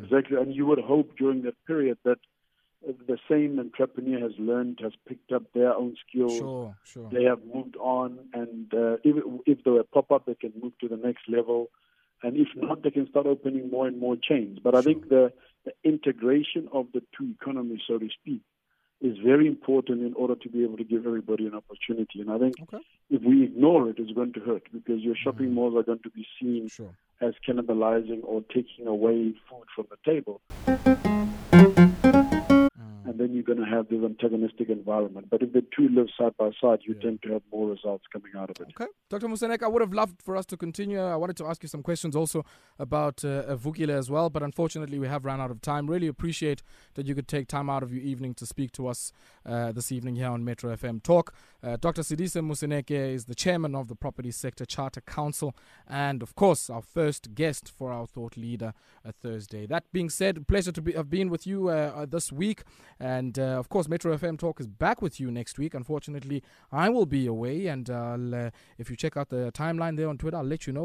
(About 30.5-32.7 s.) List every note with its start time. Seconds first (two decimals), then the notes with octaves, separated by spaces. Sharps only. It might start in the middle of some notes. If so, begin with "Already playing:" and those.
30.67 C4
30.86 C4
31.05 G#3
31.53 F3
31.59 G3
31.77 F3
32.04 C4
32.13 C#4
32.32 D#4
32.50 C#4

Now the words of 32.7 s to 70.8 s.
Mm. And then you're going to have this antagonistic environment. But if the two live side by side, you yeah. tend to have more results coming out of it. Okay. Dr. Moseneke, I would have loved for us to continue. I wanted to ask you some questions also about uh, Vukile as well, but unfortunately we have run out of time. Really appreciate that you could take time out of your evening to speak to us uh, this evening here on Metro FM Talk. Uh, Dr. Sedise Moseneke is the chairman of the Property Sector Charter Council and, of course, our first guest for our thought leader uh, Thursday. That being said, pleasure to be, have been with you uh, uh this week. And uh, of course, Metro FM Talk is back with you next week. Unfortunately, I will be away. And uh, if you check out the timeline there on Twitter, I'll let you know